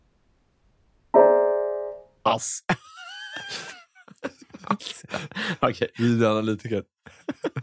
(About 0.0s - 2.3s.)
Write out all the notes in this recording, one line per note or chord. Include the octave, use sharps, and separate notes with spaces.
G#4 C5 D5 E5 A#5